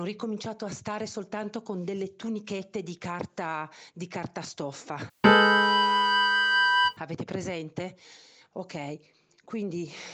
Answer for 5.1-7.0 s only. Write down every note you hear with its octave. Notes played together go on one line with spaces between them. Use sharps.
G#3 A4 B4 B5 G6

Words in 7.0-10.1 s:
Avete presente? Ok. Quindi